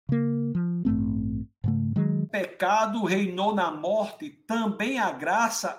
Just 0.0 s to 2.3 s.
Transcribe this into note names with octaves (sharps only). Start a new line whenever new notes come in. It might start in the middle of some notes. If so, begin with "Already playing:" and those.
C#3 A#3
F3
A1 G2 A3 C4
G#2 C#3 A3
D#3 F#3 G#3